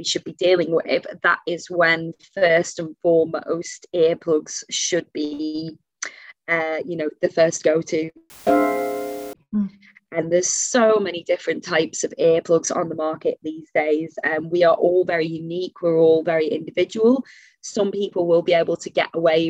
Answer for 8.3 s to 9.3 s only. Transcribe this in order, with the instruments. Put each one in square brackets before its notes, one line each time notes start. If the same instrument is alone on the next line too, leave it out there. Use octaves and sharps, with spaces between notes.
[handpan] D4 G#4 C5 E5 F5